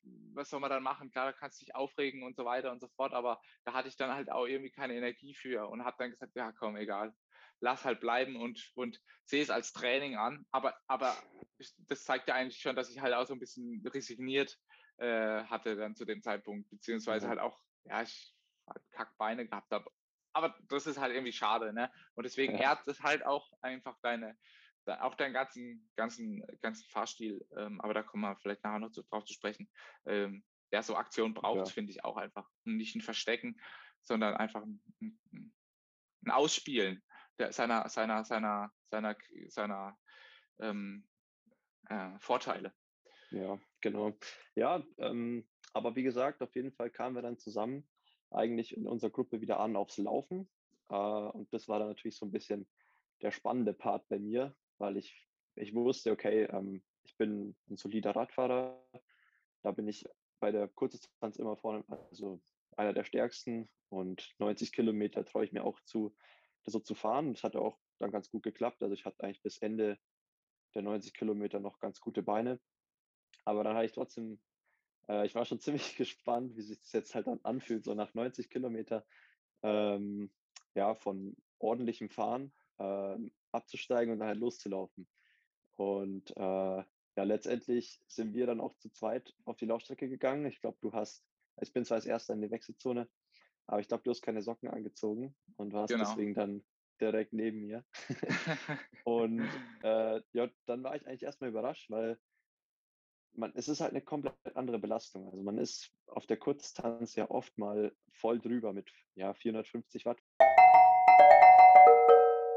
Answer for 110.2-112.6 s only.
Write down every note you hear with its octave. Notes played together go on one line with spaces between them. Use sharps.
E5 G5
F#5 A#5
F#5 A#5
F#5 A#5
D5 F#5
E5 G5
F#5 A#5
F#5 A#5
D5 F#5
A#4
A#4 C#5